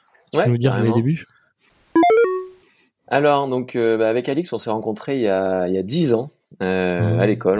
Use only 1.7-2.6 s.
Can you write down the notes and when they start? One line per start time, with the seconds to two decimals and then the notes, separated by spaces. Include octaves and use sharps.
1.96 E4
2.03 F5
2.10 A4
2.17 A#4
2.24 F#4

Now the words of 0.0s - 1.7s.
Tu peux nous dire les débuts?